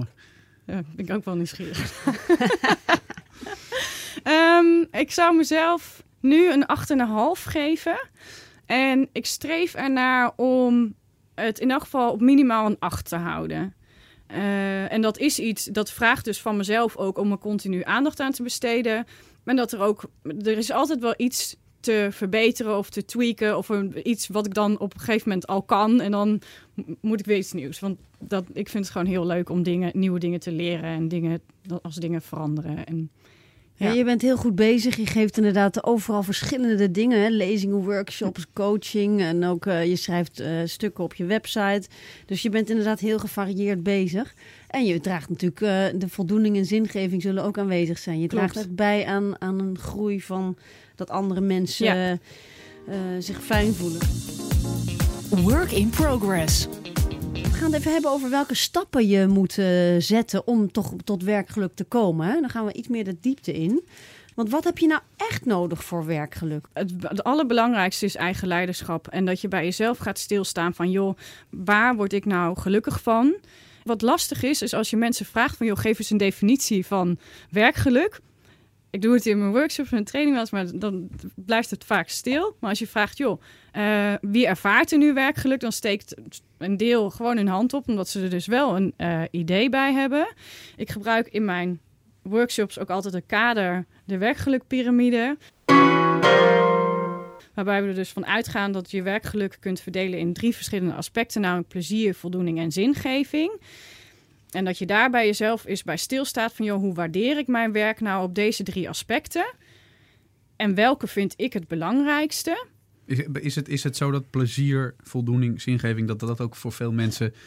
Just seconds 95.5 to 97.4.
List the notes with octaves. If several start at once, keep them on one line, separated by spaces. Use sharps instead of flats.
E3 C#4 F#4 B4
F3 G3 F4 A#4 C5